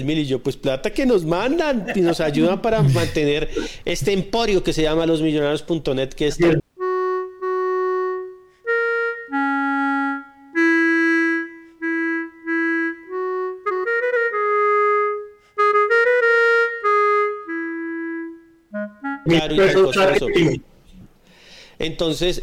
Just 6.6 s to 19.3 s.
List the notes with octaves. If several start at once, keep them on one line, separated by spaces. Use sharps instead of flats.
F#4
F#4
A#4
C#4
E4
E4
E4
F#4
G#4
F#4
A#4
B4
B4
A#4
G#4
G#4
G#4
A#4
B4
A#4
G#4
E4
G#3
C#4